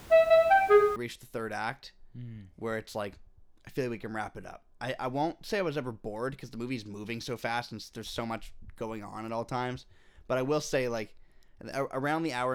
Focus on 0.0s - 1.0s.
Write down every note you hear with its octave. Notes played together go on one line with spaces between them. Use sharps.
E5
E5
G5
G#4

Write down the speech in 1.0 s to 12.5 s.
reach the third act, Mm. where it's like I feel like we can wrap it up. I, I won't say I was ever bored because the movie's moving so fast and there's so much going on at all times. But I will say like around the hour